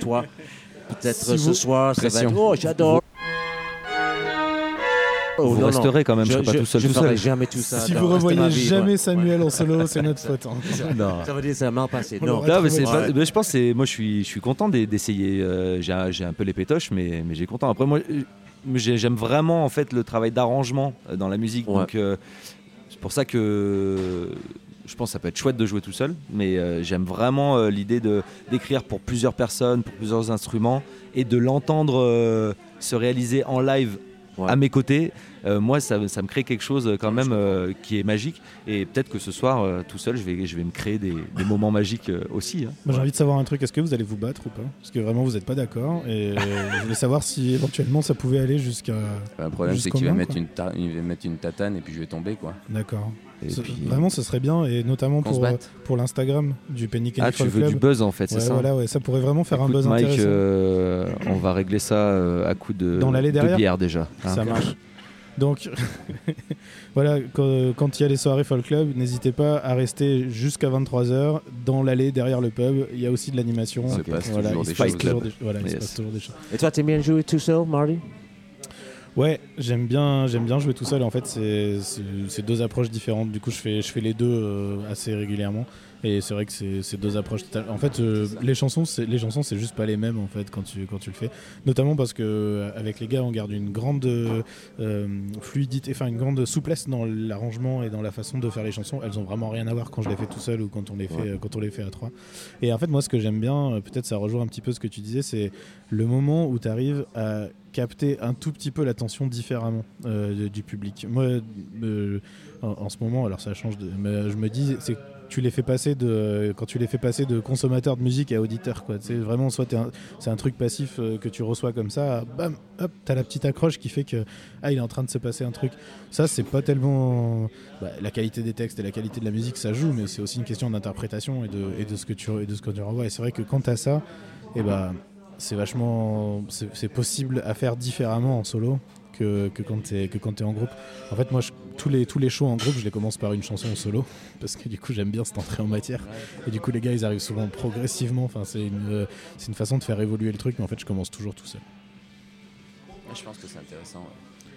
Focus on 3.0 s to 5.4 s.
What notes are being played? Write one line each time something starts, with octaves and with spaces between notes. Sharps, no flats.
E3 G#5 C6
D#3 G#4 F#5
D#4
B4 C#5 F5 A5 B5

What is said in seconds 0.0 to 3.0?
toi. Peut-être Si ce vous- soir, ça va être Oh, j'adore.